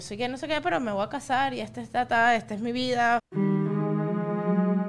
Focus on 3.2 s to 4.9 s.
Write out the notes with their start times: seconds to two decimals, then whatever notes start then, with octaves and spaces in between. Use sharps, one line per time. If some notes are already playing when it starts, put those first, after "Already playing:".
3.34 D#3 G3
3.71 D#3 G#3
4.08 F3
4.45 F#3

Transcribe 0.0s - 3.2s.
soy que no sé qué, pero me voy a casar y esta, esta, esta, esta es mi vida.